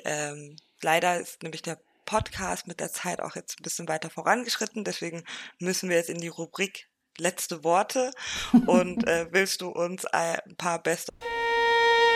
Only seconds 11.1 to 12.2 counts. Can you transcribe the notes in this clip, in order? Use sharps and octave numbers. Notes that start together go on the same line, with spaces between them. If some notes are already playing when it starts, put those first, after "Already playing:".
A#4